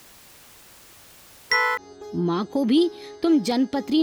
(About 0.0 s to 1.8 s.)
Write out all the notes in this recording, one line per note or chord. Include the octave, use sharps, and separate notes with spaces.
A4 B4 C6 B6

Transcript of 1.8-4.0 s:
माँ को भी तुम जनपत्री